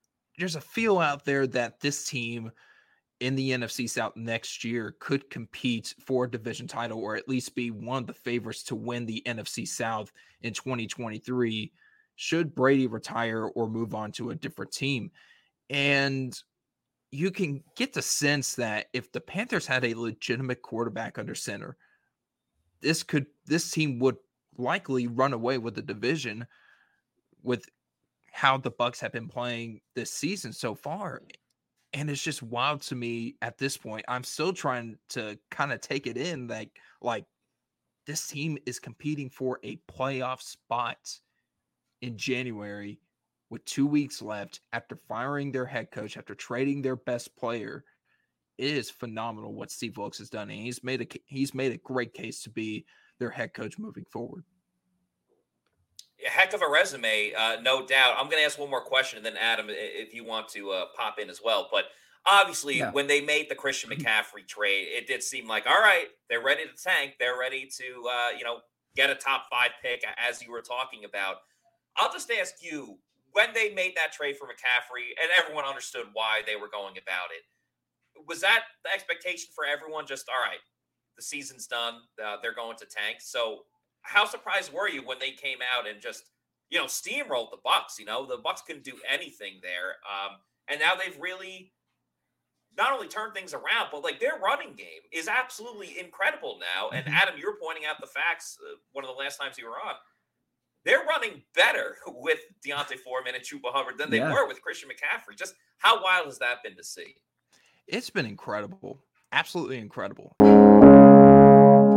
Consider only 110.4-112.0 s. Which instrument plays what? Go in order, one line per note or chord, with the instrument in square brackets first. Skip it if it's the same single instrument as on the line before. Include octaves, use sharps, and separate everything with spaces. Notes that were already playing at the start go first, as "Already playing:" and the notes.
Already playing: [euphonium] G#2 [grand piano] G#3 C#4
[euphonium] C#3 [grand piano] G#3 C#4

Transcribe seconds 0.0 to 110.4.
there's a feel out there that this team in the NFC South next year could compete for a division title or at least be one of the favorites to win the NFC South in 2023 should Brady retire or move on to a different team. And you can get the sense that if the Panthers had a legitimate quarterback under center, this could this team would likely run away with the division with how the Bucks have been playing this season so far and it's just wild to me at this point. I'm still trying to kind of take it in like like this team is competing for a playoff spot in January with 2 weeks left after firing their head coach after trading their best player. It is phenomenal what Steve Wilks has done and he's made a he's made a great case to be their head coach moving forward. A heck of a resume, uh, no doubt. I'm going to ask one more question, and then Adam, if you want to uh, pop in as well. But obviously, yeah. when they made the Christian mm-hmm. McCaffrey trade, it did seem like all right, they're ready to tank. They're ready to, uh, you know, get a top five pick, as you were talking about. I'll just ask you when they made that trade for McCaffrey, and everyone understood why they were going about it. Was that the expectation for everyone? Just all right, the season's done. Uh, they're going to tank. So how surprised were you when they came out and just you know steamrolled the Bucks? You know the Bucks couldn't do anything there, um, and now they've really not only turned things around, but like their running game is absolutely incredible now. And mm-hmm. Adam, you're pointing out the facts. Uh, one of the last times you were on, they're running better with D'Onta Foreman and Chuba Hubbard than they yeah. were with Christian McCaffrey. Just how wild has that been to see? It's been incredible, absolutely incredible.